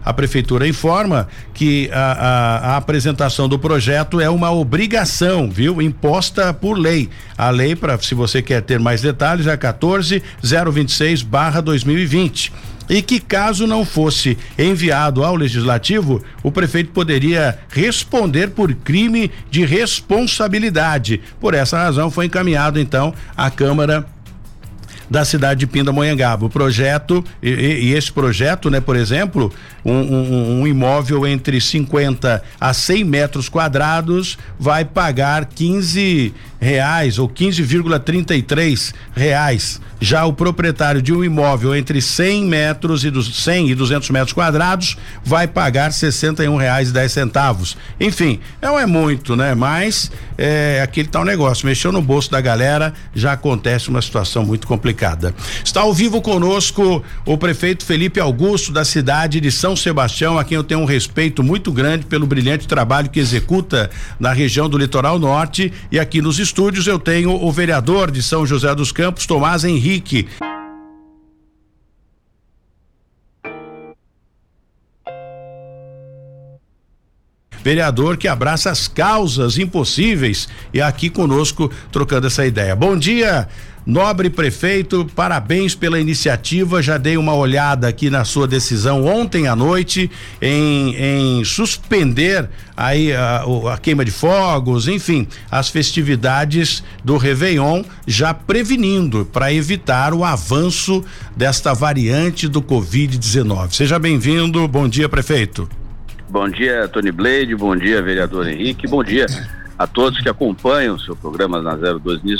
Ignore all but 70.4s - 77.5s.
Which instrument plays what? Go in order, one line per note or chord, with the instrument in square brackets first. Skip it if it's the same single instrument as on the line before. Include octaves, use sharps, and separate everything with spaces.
[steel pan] D#4 F5 G#5 C6
[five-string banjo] D#3 E4 A4 [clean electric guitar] A#3 G4 [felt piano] D7
[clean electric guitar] C#3 C5 F5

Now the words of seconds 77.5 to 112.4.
vereador que abraça as causas impossíveis. E aqui conosco trocando essa ideia. Bom dia, Nobre prefeito, parabéns pela iniciativa. Já dei uma olhada aqui na sua decisão ontem à noite em, em suspender aí a, a, queima de fogos, enfim, as festividades do Réveillon, já prevenindo para evitar o avanço desta variante do Covid-19. Seja bem-vindo. Bom dia, prefeito. Bom dia, Tony Blade. Bom dia, vereador Henrique. Bom dia a todos que acompanham o seu programa na 02 News.